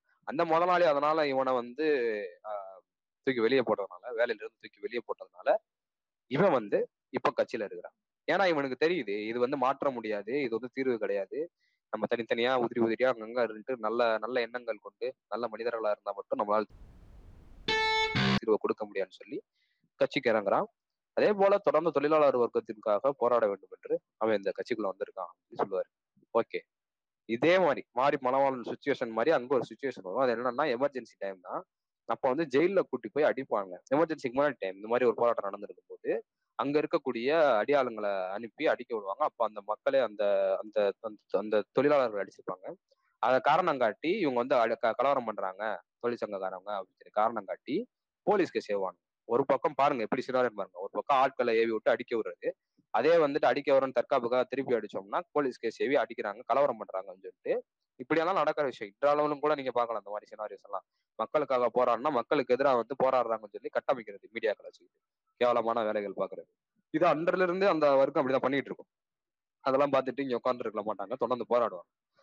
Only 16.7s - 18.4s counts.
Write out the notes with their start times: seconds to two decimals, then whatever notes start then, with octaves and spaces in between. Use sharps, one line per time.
17.69 A4
18.16 C2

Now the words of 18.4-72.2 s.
தீர்வை கொடுக்க முடியாதுன்னு சொல்லி கட்சிக்கு இறங்குறான். அதே போல தொடர்ந்து தொழிலாளர் வர்க்கத்திற்காக போராட வேண்டும் என்று அவன் இந்த கட்சிக்குள்ள வந்திருக்கான் அப்படின்னு சொல்லுவாரு. ஓகே. இதே மாதிரி மாறி மனவாளன் சுச்சுவேஷன் மாதிரி அங்க ஒரு சுச்சுவேஷன் வரும். அது என்னன்னா எமர்ஜென்சி டைம் தான். அப்ப வந்து ஜெயில கூட்டி போய் அடிப்பாங்க. எமர்ஜென்சிக்கு முன்னாடி டைம் இந்த மாதிரி ஒரு போராட்டம் நடந்திருக்கும் போது அங்க இருக்கக்கூடிய அடியாளங்களை அனுப்பி அடிக்க விடுவாங்க. அப்ப அந்த மக்களே அந்த அந்த அந்த தொழிலாளர்கள் அடிச்சிருப்பாங்க. அதை காரணம் காட்டி இவங்க வந்து கலவரம் பண்றாங்க. தொழிற்சங்கக்காரவங்க அப்படின்னு சொல்லி காரணம் காட்டி போலீஸ்க்கு சேவானுங்க ஒரு பக்கம் பாருங்க எப்படி சினாரன் பாருங்க. ஒரு பக்கம் ஆட்களை ஏவி விட்டு அடிக்க விடுறது. அதே வந்துட்டு அடிக்க வரணும் தற்காப்புக்காக திருப்பி அடிச்சோம்னா போலீஸ் கேஸ் ஏவி அடிக்கிறாங்க கலவரம் பண்றாங்கன்னு சொல்லிட்டு. இப்படியெல்லாம் நடக்கிற விஷயம். இன்றளவிலும் கூட நீங்க பாக்கலாம் அந்த மாதிரி சினாரியோஸ் எல்லாம். மக்களுக்காக போராடினா மக்களுக்கு எதிராக வந்து போராடுறாங்கன்னு சொல்லி கட்டமைக்கிறது மீடியாக்களை வச்சுக்கிட்டு. கேவலமான வேலைகள் பாக்குறது இது அன்றில இருந்து அந்த வர்க்கம் அப்படிதான் பண்ணிட்டு இருக்கும். அதெல்லாம் பார்த்துட்டு இங்க உட்கார்ந்து இருக்க மாட்டாங்க தொடர்ந்து போராடுவாங்க.